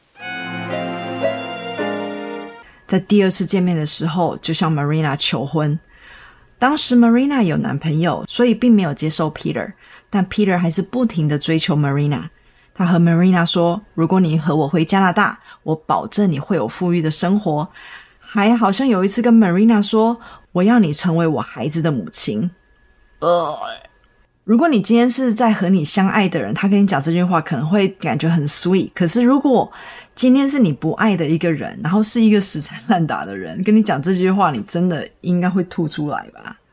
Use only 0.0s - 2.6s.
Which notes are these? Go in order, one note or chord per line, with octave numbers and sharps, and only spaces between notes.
A2 F3 C4 F#5 G#5
G4 D#5 F5
A#4 B4 C#5 E5
G#3 D4